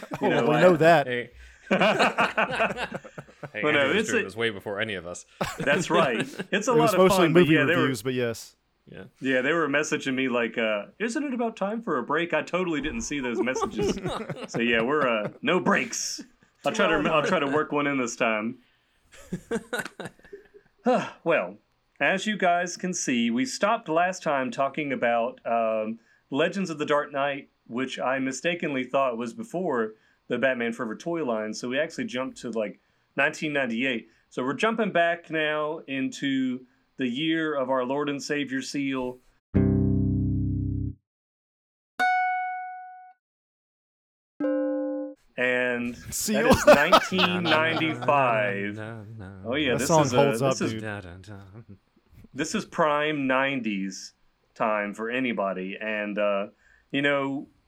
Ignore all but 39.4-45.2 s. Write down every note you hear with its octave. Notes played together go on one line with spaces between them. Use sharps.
C2 G2 C3
F#5
D4 C5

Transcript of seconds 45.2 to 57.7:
and Seal? that is 1995. Oh yeah, That this song is a, holds up, this is this is prime 90s time for anybody and uh, you know